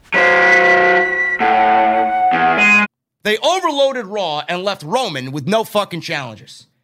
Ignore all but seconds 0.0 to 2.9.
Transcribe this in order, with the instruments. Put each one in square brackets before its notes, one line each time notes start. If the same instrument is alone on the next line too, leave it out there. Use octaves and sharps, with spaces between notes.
[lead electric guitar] F#3 C5 [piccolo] B6
[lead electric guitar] A2 [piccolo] F#5
[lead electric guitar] E2
[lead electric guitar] G#3 [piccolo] D#7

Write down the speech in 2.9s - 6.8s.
They overloaded Raw and left Roman with no fucking challengers.